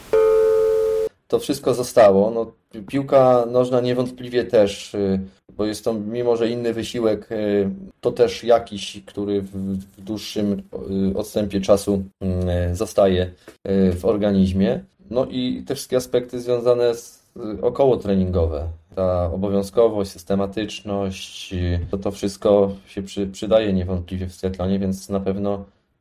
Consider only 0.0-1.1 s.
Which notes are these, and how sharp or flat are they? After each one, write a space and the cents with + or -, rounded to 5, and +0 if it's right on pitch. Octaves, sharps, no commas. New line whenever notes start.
A4 +0 C5 +40